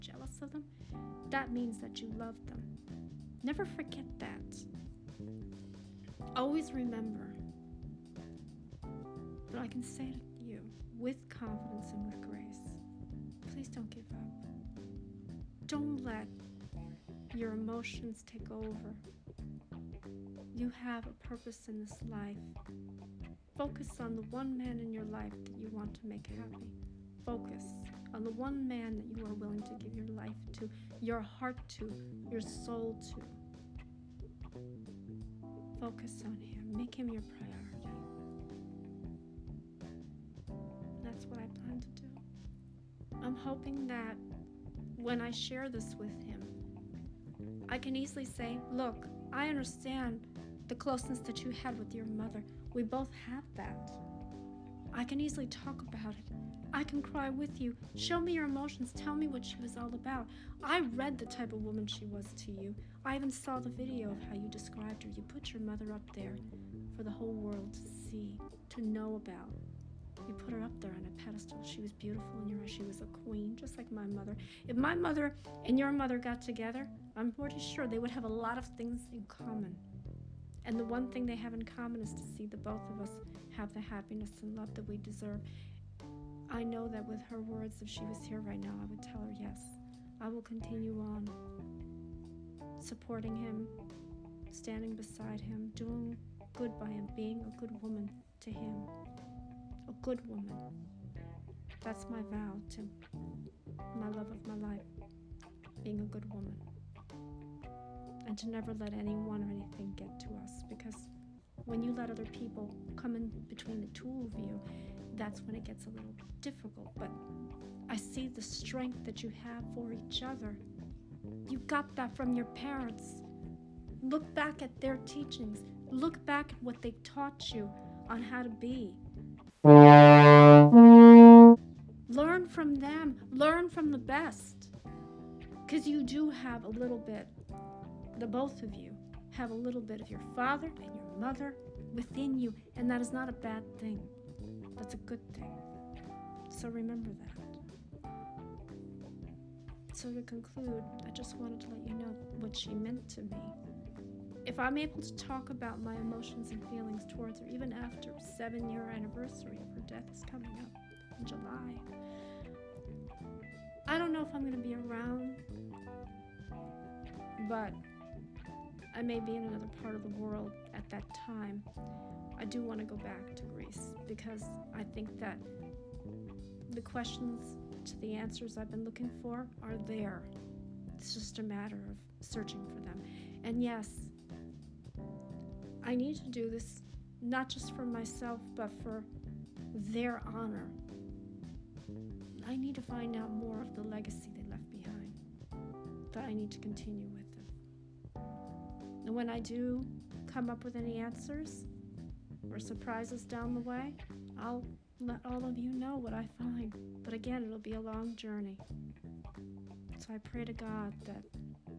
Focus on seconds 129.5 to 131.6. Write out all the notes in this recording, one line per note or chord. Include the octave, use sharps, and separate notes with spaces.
D3
A#3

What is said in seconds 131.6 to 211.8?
Learn from them, learn from the best. Because you do have a little bit, the both of you have a little bit of your father and your mother within you, and that is not a bad thing. That's a good thing. So remember that. So to conclude, I just wanted to let you know what she meant to me. If I'm able to talk about my emotions and feelings towards her, even after seven year anniversary of her death is coming up, July. I don't know if I'm going to be around, but I may be in another part of the world at that time. I do want to go back to Greece because I think that the questions to the answers I've been looking for are there. It's just a matter of searching for them. And yes, I need to do this not just for myself, but for their honor. I need to find out more of the legacy they left behind that I need to continue with them. And when I do come up with any answers or surprises down the way, I'll let all of you know what I find. But again, it'll be a long journey. So I pray to God that